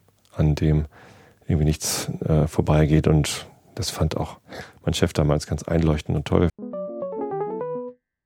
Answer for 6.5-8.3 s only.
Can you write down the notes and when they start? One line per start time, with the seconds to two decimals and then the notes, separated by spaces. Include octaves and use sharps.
6.59 G#3 B3
6.73 F#3 D5
6.88 A#3 C#4 F4
7.02 F#3 C#5
7.12 A4
7.17 A#3 C#4 F4 G#4
7.31 D#3 G4
7.41 G#4
7.47 F#3 B3 E4 A4
7.61 D#3 B4
7.75 B3